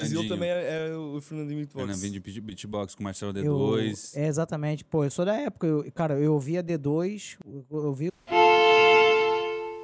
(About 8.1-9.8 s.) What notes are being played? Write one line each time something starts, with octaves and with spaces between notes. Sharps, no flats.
F4 A4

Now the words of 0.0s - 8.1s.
Brasil também é, é o Fernandinho Beatbox. Fernandinho de beat- beatbox com Marcelo Eu- D2. é exatamente, pô, eu sou da época, eu- cara, eu ouvia D2, eu, eu ouvi